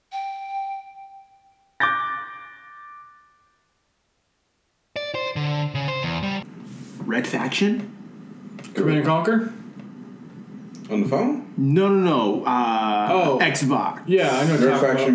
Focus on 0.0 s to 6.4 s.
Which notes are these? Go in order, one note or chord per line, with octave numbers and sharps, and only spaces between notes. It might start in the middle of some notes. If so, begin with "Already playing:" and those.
G5
D6 F#6 G6 A6 A#6
D5
C5
D3
C#3
C5
E2
G3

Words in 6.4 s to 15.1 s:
Red Faction? Command and Conquer. On the phone? No, no, no. Uh, Oh. Xbox. Yeah, I know. Red Faction.